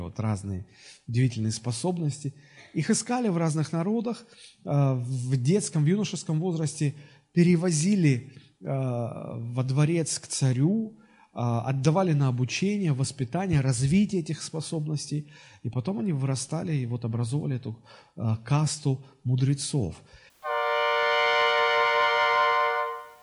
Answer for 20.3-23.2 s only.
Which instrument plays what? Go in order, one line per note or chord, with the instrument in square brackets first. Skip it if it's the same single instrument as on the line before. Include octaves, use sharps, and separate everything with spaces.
[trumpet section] A#4 D5 F#5 C6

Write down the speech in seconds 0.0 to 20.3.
вот разные удивительные способности. Их искали в разных народах, э, в детском, в юношеском возрасте перевозили во дворец к царю, отдавали на обучение, воспитание, развитие этих способностей, и потом они вырастали и вот образовывали эту касту мудрецов.